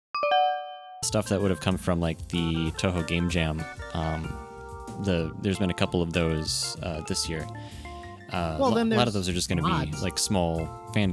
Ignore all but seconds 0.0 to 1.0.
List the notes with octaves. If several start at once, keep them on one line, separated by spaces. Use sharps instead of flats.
D6
D5
F#5